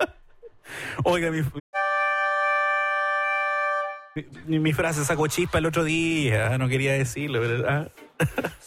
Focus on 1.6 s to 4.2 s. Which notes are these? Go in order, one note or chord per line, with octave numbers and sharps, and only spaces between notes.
D5 G5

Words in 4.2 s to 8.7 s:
mi, frase sacó chispa el otro día, no quería decirlo, ¿verdad?